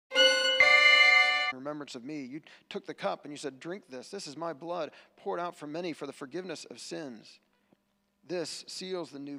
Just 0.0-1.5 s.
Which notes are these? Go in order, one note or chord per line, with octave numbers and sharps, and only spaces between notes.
C5 F#6
D5 F#5 C7